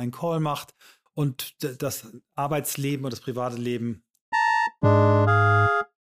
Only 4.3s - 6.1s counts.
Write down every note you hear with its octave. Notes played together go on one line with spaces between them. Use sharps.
A5 A#5
G#2 G#3 D4
G#4 F5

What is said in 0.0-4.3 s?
einen Call macht und das Arbeitsleben und das private Leben